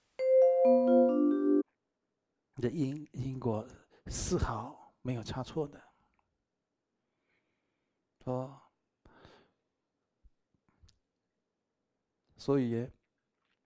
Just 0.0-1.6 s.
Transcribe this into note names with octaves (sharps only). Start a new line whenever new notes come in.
C5
F5
B3
F4
D4
G4